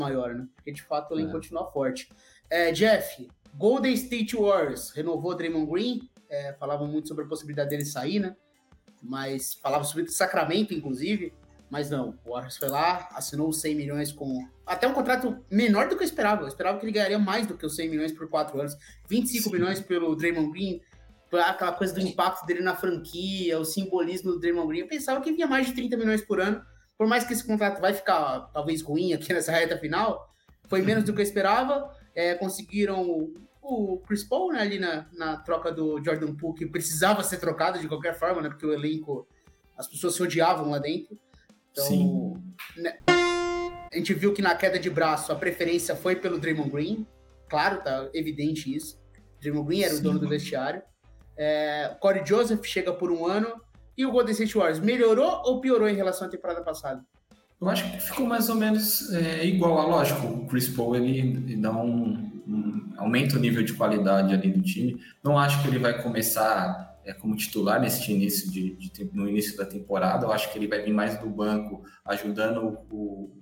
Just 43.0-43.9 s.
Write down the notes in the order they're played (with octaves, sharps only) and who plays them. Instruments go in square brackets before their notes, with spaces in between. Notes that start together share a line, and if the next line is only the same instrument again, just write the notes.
[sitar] F4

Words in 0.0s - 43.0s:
maior, né? Porque de fato ele é. continua forte. É, Jeff, Golden State Warriors renovou Draymond Green. É, falavam muito sobre a possibilidade dele sair, né? Mas falava sobre o Sacramento, inclusive. Mas não, o Warriors foi lá, assinou 100 milhões com. Até um contrato menor do que eu esperava. Eu esperava que ele ganharia mais do que os 100 milhões por 4 anos. 25 Sim. milhões pelo Draymond Green, aquela coisa do impacto dele na franquia, o simbolismo do Draymond Green. Eu pensava que vinha mais de 30 milhões por ano. Por mais que esse contrato vai ficar talvez ruim aqui nessa reta final, foi menos do que eu esperava. É, conseguiram o, o Chris Paul né, ali na, na troca do Jordan Poole, que precisava ser trocado de qualquer forma, né? Porque o elenco, as pessoas se odiavam lá dentro. Então, né,